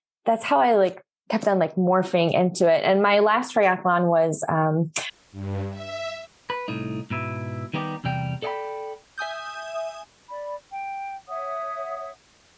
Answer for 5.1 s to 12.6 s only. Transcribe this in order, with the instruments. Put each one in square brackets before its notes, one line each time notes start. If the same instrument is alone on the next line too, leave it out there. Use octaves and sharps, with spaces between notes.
[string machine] G2
E5
[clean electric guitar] B4
C2 A2 D#4
G#2 B2 E4
D#3 G3 B3 D#4 G4
E2 C3 G3 G5
A4 D5 D#5 F#5 G5 B5
[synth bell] E5 G#5 D#6 G6
[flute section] D5 B5
G5
C#5 E5 F#5 D#6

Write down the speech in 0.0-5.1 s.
that's how I like kept on like morphing into it. And my last triathlon was um,